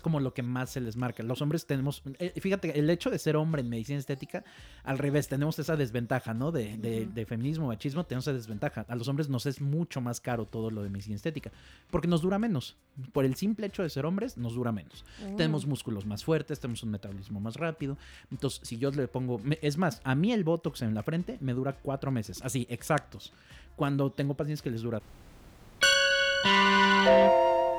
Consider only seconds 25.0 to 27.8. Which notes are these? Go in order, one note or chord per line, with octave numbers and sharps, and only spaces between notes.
C#5 F#6 G6
G3 B5 C6
F4 C5 E5 F5 A#5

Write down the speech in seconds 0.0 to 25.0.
como lo que más se les marca. Los hombres tenemos, eh, fíjate, el hecho de ser hombre en medicina estética, al revés, tenemos esa desventaja, ¿no? De, de- Ujú. de feminismo, machismo, tenemos esa desventaja. A los hombres nos es mucho más caro todo lo de medicina estética. Porque nos dura menos. Por el simple hecho de ser hombres, nos dura menos. Mm. Tenemos músculos más fuertes, tenemos un metabolismo más rápido. Entonces, si yo le pongo. Es más, a mí el Botox en la frente me dura cuatro meses, así, exactos. Cuando tengo pacientes que les dura